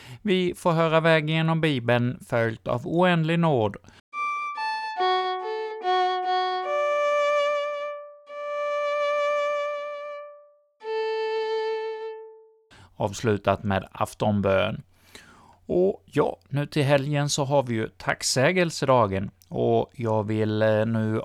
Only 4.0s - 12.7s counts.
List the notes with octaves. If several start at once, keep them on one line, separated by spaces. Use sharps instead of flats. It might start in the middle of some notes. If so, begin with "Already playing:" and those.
D6
A5
F#4
A4
F#4
F#4
D5
D5
A4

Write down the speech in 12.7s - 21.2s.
avslutat med aftonbön. Och ja, nu till helgen så har vi ju tacksägelsedagen, och jag vill eh, nu